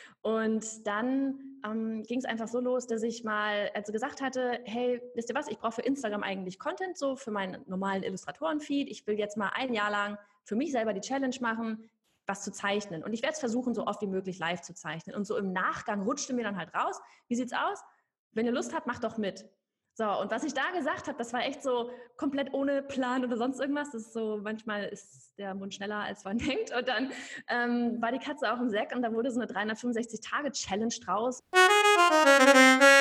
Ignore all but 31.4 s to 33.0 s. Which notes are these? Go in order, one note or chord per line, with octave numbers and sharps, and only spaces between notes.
F#4
G#4
G#4
F4
D#4
C#4
C4
C#4
C4
C#4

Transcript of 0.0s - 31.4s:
Und dann ähm, ging es einfach so los, dass ich mal also gesagt hatte, hey, wisst ihr was, ich brauche für Instagram eigentlich Content, so für meinen normalen Illustratoren-Feed. Ich will jetzt mal ein Jahr lang für mich selber die Challenge machen, was zu zeichnen. Und ich werde es versuchen, so oft wie möglich live zu zeichnen. Und so im Nachgang rutschte mir dann halt raus, wie sieht's aus? Wenn ihr Lust habt, macht doch mit. So, und was ich da gesagt habe, das war echt so komplett ohne Plan oder sonst irgendwas. Das ist so, manchmal ist der Mund schneller, als man denkt. Und dann ähm, war die Katze auch im Sack und da wurde so eine 365-Tage-Challenge draus.